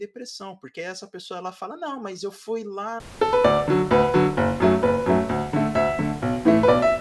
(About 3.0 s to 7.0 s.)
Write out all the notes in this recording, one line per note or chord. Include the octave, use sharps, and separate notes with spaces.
A4
B4
D2 D5
D3 F#3
D2 B4
D3 F#3
F#1
F#2 F#3 A3
F#1 B4
F#2 F#3 A3
D2
D3 A3
D2 E5
D3 A3
B1
A2 E3 A3
B4
B1 D5
E5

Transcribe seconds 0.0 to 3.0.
depressão, porque essa pessoa ela fala: "Não, mas eu fui lá,